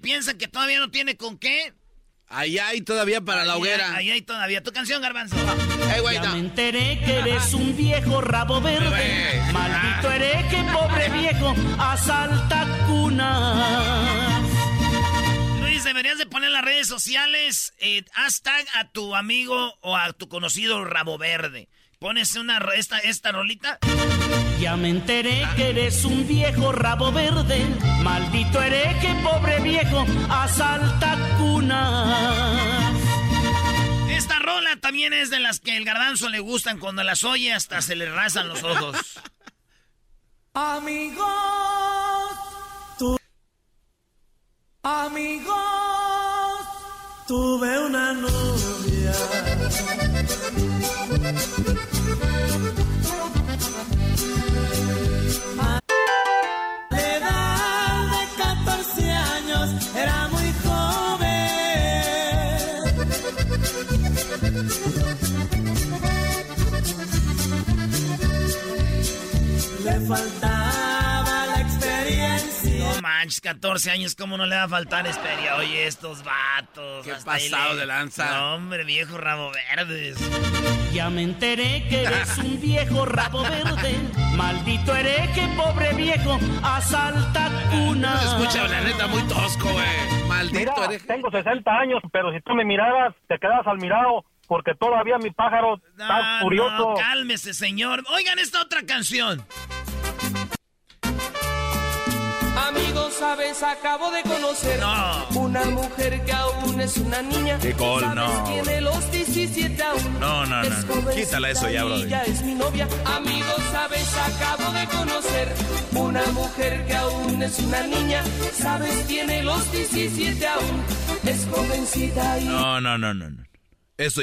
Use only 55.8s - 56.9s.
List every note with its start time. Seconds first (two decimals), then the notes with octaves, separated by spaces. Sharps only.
55.89 A4 C5
56.07 G4 B4
56.25 G4 B4
56.42 F4 A4